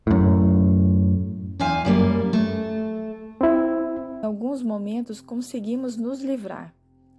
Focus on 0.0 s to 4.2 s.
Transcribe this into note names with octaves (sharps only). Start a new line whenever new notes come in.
F#2 A2
E2 C4 E5 F5 G#5
F#2 G3 A#3
A3
C4 E4